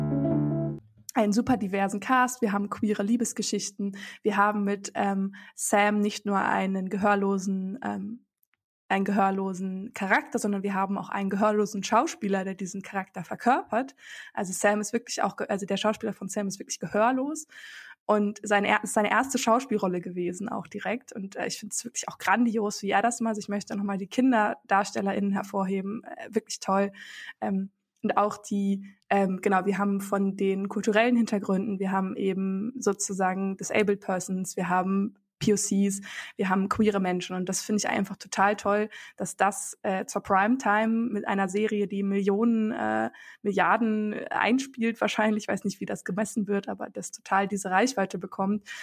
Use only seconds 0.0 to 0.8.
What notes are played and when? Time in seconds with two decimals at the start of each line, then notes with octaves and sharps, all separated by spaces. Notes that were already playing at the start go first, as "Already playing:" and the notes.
Already playing: D2
0.11 C#4
0.24 E4
0.31 D2 D4
0.51 E4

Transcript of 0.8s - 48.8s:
einen super diversen Cast, wir haben queere Liebesgeschichten, wir haben mit ähm, Sam nicht nur einen gehörlosen ähm, einen gehörlosen Charakter, sondern wir haben auch einen gehörlosen Schauspieler, der diesen Charakter verkörpert. Also Sam ist wirklich auch, also der Schauspieler von Sam ist wirklich gehörlos und seine, seine erste Schauspielrolle gewesen auch direkt. Und äh, ich finde es wirklich auch grandios, wie er das macht. Also ich möchte nochmal die KinderdarstellerInnen hervorheben. Äh, wirklich toll. Ähm, und auch die, ähm, genau, wir haben von den kulturellen Hintergründen, wir haben eben sozusagen disabled persons, wir haben POCs, wir haben queere Menschen und das finde ich einfach total toll, dass das äh, zur Primetime mit einer Serie, die Millionen, äh, Milliarden einspielt, wahrscheinlich, ich weiß nicht, wie das gemessen wird, aber das total diese Reichweite bekommt,